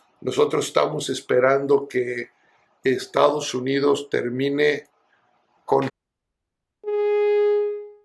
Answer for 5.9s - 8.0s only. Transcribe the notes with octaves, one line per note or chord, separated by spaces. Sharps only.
G#4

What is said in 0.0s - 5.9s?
nosotros estamos esperando que Estados Unidos termine con